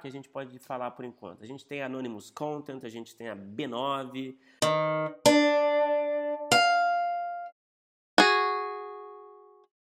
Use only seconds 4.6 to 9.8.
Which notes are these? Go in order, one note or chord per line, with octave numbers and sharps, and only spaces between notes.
D#3
D4
F5
F#4 G#4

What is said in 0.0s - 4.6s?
Que a gente pode falar por enquanto. A gente tem a Anonymous Content, a gente tem a B9,